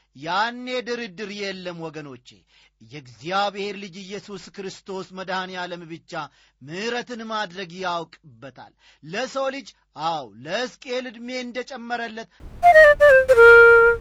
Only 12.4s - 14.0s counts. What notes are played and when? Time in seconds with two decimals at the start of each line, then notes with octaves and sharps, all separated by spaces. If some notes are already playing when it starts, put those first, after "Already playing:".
12.63 F5
12.74 D#5
12.84 D5
13.00 D5
13.10 C5
13.29 C5
13.36 A#4